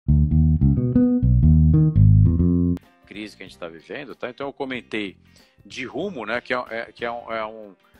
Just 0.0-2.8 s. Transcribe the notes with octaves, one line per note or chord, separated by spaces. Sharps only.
D2
D#2
C#2
B2
B3
B1
D#2
D#3
G#1
E2
F2